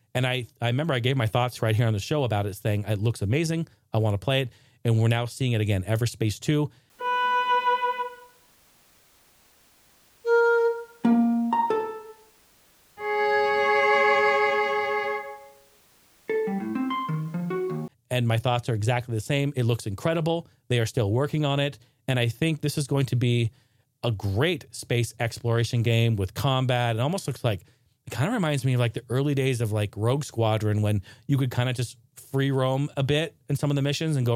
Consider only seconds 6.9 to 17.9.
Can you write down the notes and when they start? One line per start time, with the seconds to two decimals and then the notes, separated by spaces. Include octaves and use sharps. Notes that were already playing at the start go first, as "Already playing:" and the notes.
7.03 B4
10.24 A#4
11.05 A#3
11.53 A#5
11.70 A4
13.02 G#4 C#5
16.30 A4
16.47 G3
16.60 A2
16.75 C4
16.90 C6
17.09 D#3
17.34 F3
17.50 F#4
17.70 D#2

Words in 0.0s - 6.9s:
and I I remember I gave my thoughts right here on the show about it saying it looks amazing. I want to play it and we're now seeing it again, Everspace 2,